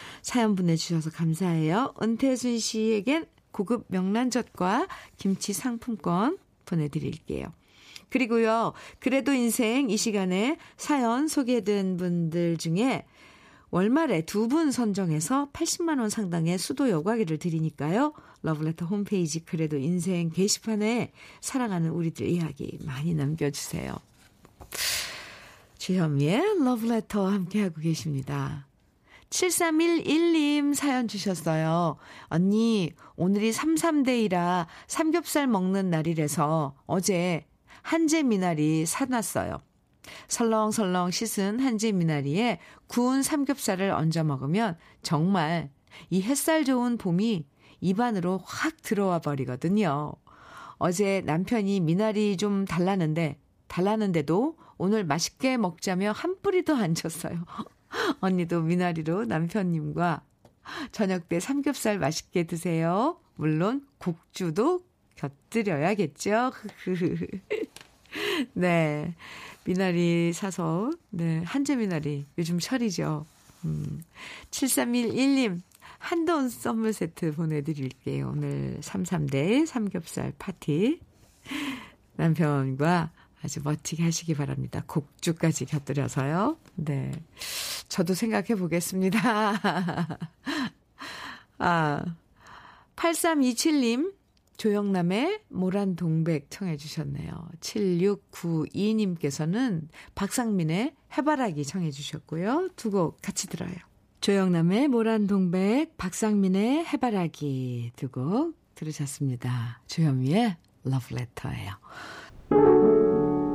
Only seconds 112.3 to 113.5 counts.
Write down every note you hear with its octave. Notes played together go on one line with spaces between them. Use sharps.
D3 G#4
A4
F#4 G#4
F#3 A3
D3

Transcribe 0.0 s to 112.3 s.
사연 보내주셔서 감사해요. 은태순 씨에겐 고급 명란젓과 김치 상품권 보내드릴게요. 그리고요, 그래도 인생 이 시간에 사연 소개된 분들 중에 월말에 두 분 선정해서 80만원 상당의 수도 여과기를 드리니까요. 러브레터 홈페이지 그래도 인생 게시판에 사랑하는 우리들 이야기 많이 남겨주세요. 주현미의 러브레터 함께하고 계십니다. 7311님 사연 주셨어요. 언니, 오늘이 33데이라 삼겹살 먹는 날이라서 어제 한재 미나리 사놨어요. 설렁설렁 씻은 한지 미나리에 구운 삼겹살을 얹어 먹으면 정말 이 햇살 좋은 봄이 입안으로 확 들어와 버리거든요. 어제 남편이 미나리 좀 달라는데, 달라는데도 오늘 맛있게 먹자며 한 뿌리도 안 줬어요. 언니도 미나리로 남편님과 저녁 때 삼겹살 맛있게 드세요. 물론 국주도 곁들여야겠죠. 네. 미나리 사서, 네. 한재 미나리. 요즘 철이죠. 음. 7311님, 한돈 선물 세트 보내드릴게요. 오늘 33대 삼겹살 파티. 남편과 아주 멋지게 하시기 바랍니다. 곡주까지 곁들여서요. 네. 저도 생각해 보겠습니다. 아, 8327님, 조영남의 모란 동백 청해 주셨네요. 7692님께서는 박상민의 해바라기 청해 주셨고요. 두 곡 같이 들어요. 조영남의 모란 동백, 박상민의 해바라기 두 곡 들으셨습니다. 주현미의 러브레터예요.